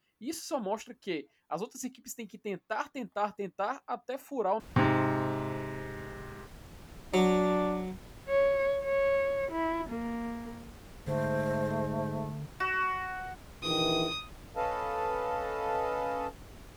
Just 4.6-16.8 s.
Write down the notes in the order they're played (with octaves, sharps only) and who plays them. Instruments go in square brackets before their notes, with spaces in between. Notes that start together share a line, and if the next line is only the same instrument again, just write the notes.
[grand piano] G#2 C3
[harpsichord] F#3 [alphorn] D4
[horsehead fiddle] C#5
C#5
E4
A#3
[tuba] G#2 [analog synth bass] D3 [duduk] A3 [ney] C5
[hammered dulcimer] F#4
[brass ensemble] A#1 D#3 E3 [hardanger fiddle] D#6
[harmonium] C#4 A4 B4 D#5 F5 A5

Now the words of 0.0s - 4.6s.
Isso só mostra que as outras equipes têm que tentar, tentar, tentar até furar o